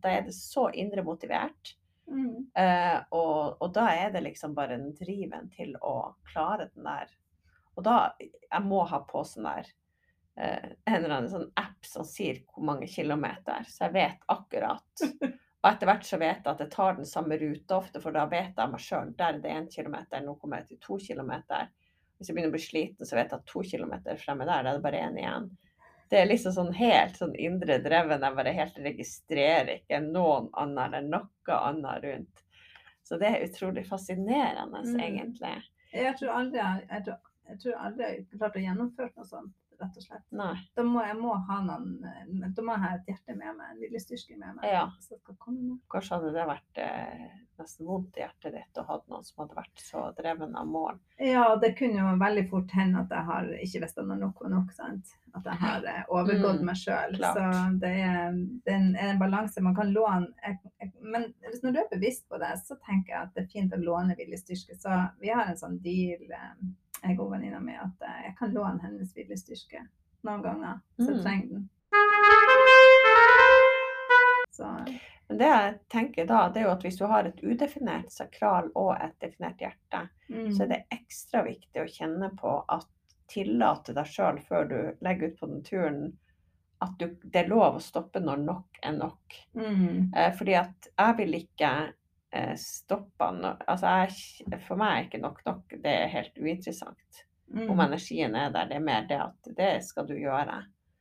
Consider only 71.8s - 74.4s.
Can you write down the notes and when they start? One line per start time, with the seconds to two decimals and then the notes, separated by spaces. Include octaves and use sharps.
71.93 G#4
72.11 G#4
72.23 G#4
72.29 A4
72.48 C5
72.66 C5
73.04 A4
73.15 A#4
73.27 B4
73.37 C5
74.10 B4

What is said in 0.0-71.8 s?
Da er det så indre motivert. Mm. Uh, og, og da er det liksom bare den driven til å klare den der. Og da Jeg må ha på sånn der uh, en eller annen sånn app som sier hvor mange kilometer, så jeg vet akkurat. Og etter hvert så vet jeg at jeg tar den samme ruta ofte, for da vet jeg meg sjøl. Der er det én kilometer, nå kommer jeg til to kilometer. Hvis jeg begynner å bli sliten, så vet jeg at to kilometer fremme der, da er det bare én igjen. Det er liksom sånn helt sånn indre dreven. Jeg bare helt registrerer ikke noen annen eller noe annet rundt. Så det er utrolig fascinerende, Mm. egentlig. Jeg tror aldri jeg, jeg, tror, jeg tror aldri jeg har klart å gjennomføre noe sånt, rett og slett. Nei. Da må jeg må ha noen eh, Da må jeg ha et hjerte med meg, en lille styrke med meg. Ja. Så skal komme. Kanskje hadde det vært eh, nesten vondt i hjertet ditt å ha noen som hadde vært så dreven av mål. Ja, det kunne jo veldig fort hende at jeg har ikke visst når nok var nok. sant? At jeg har eh, overgått Mm, meg sjøl. Så det er, det er en, en balanse man kan låne. Jeg, jeg, men når du er bevisst på det, så tenker jeg at det er fint å låne viljestyrke. Så vi har en sånn deal, eh, jeg og venninna mi, at eh, jeg kan låne hennes viljestyrke noen ganger. Så jeg Mm. trenger den.